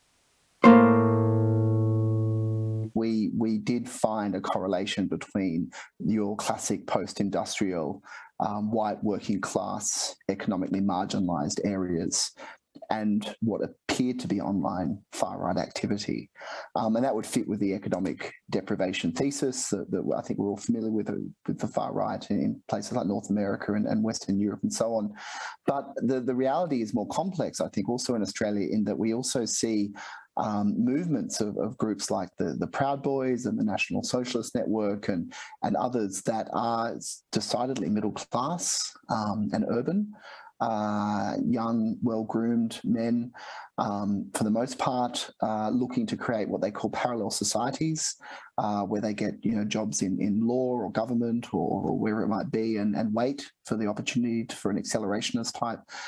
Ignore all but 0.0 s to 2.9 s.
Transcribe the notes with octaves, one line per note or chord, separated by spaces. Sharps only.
A2 A#3 C5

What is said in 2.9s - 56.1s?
we, we did find a correlation between your classic post industrial um, white working class, economically marginalized areas and what appeared to be online far right activity. Um, and that would fit with the economic deprivation thesis that, that, I think we're all familiar with, uh, with the far right in places like North America and, and Western Europe and so on. But the, the reality is more complex, I think, also in Australia, in that we also see um, movements of, of, groups like the, the Proud Boys and the National Socialist Network and, and others that are decidedly middle class um, and urban uh, young, well groomed men, um, for the most part, uh, looking to create what they call parallel societies, uh, where they get you know jobs in, in law or government or, or it might be, and, and wait for the opportunity to, for an accelerationist type